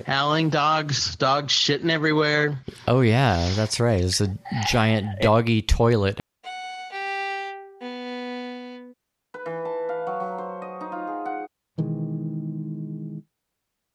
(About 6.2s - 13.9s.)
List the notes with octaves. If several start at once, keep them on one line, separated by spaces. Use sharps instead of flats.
F#5
G4
B3
B4
E3
A5
F5
F#3
F#3
C5
D#5
D#4
F4
G#4
F#5
B2 D#3 E3 G#3